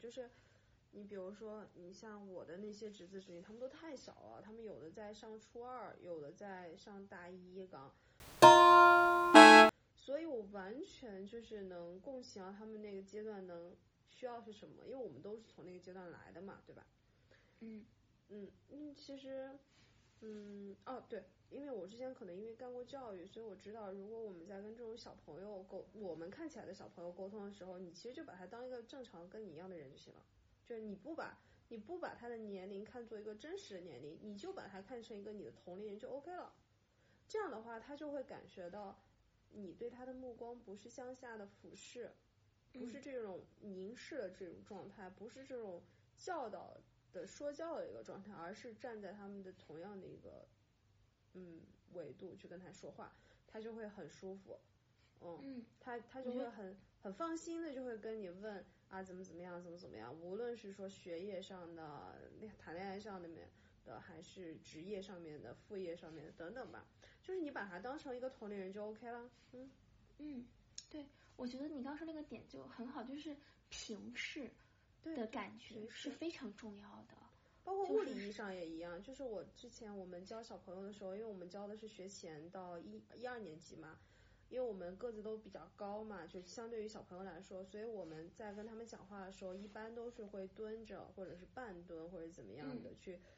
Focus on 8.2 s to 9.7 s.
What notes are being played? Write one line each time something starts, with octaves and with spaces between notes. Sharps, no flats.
F4 D#5 A#5
A3 D#4 E5 G#5